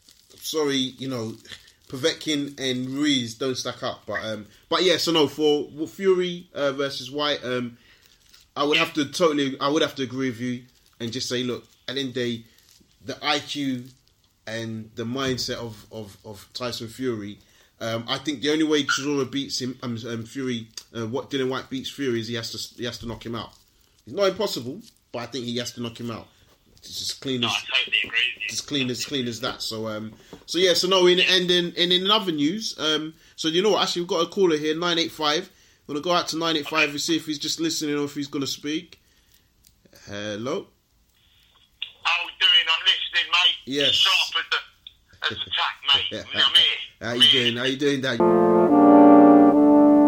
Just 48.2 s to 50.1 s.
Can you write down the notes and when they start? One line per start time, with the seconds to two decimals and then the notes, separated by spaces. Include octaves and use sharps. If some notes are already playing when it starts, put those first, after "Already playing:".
Already playing: A#2 F3 A3
48.69 C#3 G3 A#3 D4
49.52 G2 D3 A3 D4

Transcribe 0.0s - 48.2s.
sorry, you know, Povetkin and Ruiz don't stack up. But um, but yeah, so no for Fury uh, versus Whyte, um, I would have to totally, I would have to agree with you and just say, look, at the end of the day, the IQ and the mindset of of, of Tyson Fury. Um, I think the only way Chisora beats him, um, um, Fury, uh, what Dillian Whyte beats Fury is he has to he has to knock him out. It's not impossible, but I think he has to knock him out. It's just clean No, as I totally agree with you. as clean as clean as that. So um, so yeah, so no, in and in and in other news, um, so you know what? Actually, we've got a caller here, nine eight five. We're gonna go out to nine eight five and see if he's just listening or if he's gonna speak. Hello. How we doing? I'm listening, mate. Yes. Sharp as a, as a tack, mate. I'm here. How you doing? How you doing, Dan?